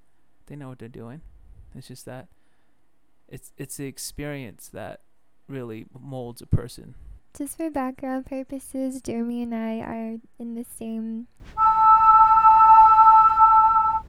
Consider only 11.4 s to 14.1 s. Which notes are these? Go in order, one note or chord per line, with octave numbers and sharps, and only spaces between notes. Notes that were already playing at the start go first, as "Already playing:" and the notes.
A5 E6